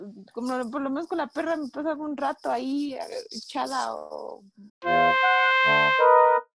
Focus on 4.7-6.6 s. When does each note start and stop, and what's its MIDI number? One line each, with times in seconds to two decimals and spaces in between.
4.85 5.10 40
4.85 5.10 65
4.85 6.08 72
5.24 5.50 78
5.66 5.88 50
5.66 5.88 57
5.99 6.37 70
5.99 6.37 71
5.99 6.37 75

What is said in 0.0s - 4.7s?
como por lo menos con la perra me pasaba un rato ahí echada o